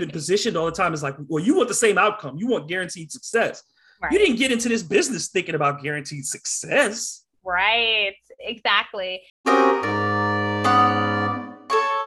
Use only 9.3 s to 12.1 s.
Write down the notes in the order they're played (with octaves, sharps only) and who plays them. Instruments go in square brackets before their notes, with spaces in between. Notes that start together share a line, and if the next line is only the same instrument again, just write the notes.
[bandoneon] C4 C#4 F#4 [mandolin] G4 A#4 D#5
[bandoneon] G#2 D5 [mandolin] A#4
[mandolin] B3 C#4 F#5
A4 C#5 C#6